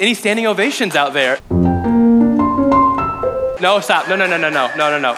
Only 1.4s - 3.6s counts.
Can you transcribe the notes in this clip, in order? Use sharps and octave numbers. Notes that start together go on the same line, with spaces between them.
F2
G5
A#3
D4
C6
C#4
C6
E6
C5